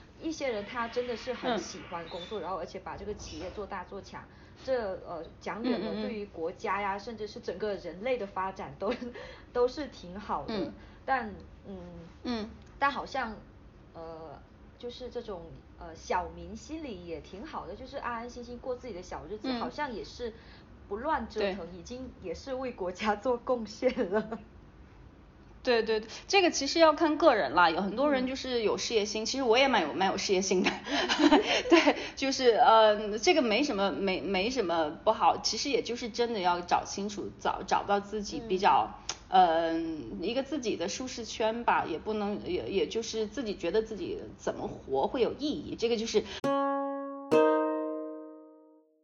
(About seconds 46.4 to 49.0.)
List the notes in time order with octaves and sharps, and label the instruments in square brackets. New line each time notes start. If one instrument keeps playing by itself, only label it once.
[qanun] C#4
[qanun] D#4 C5 [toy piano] A#4 D#5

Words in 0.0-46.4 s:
一些人他真的是很喜欢工作，然后而且把这个企业做大做强，这呃讲远了，对于国家呀，甚至是整个人类的发展都都是挺好的。但嗯嗯，但好像呃就是这种呃小民心里也挺好的，就是安安心心过自己的小日子，好像也是不乱折腾，已经也是为国家做贡献了。对对对，这个其实要看个人啦，有很多人就是有事业心，其实我也蛮有蛮有事业心的，对，就是呃，这个没什么没没什么不好，其实也就是真的要找清楚，找找到自己比较。嗯，一个自己的舒适圈吧，也不能也也就是自己觉得自己怎么活会有意义，这个就是